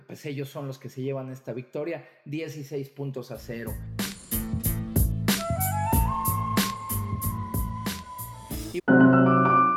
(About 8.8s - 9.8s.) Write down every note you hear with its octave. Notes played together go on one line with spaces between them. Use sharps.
C3 F#3 C4 F#6
F#6
E6
D6
D6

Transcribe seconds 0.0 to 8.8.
pues ellos son los que se llevan esta victoria, 16 puntos a cero. Y